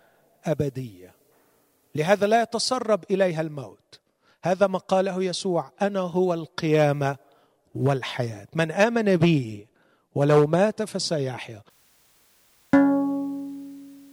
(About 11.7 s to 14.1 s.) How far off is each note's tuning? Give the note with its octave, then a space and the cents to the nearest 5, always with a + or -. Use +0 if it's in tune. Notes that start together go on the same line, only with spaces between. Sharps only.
C#4 +10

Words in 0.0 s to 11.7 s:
أبدية. لهذا لا يتسرب إليها الموت. هذا ما قاله يسوع أنا هو القيامة والحياة. من آمن بي ولو مات فسيحيا.